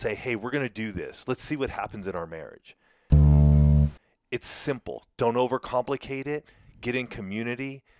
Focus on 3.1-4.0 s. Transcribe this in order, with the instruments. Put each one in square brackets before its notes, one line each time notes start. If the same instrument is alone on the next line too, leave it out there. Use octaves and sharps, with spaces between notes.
[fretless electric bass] D2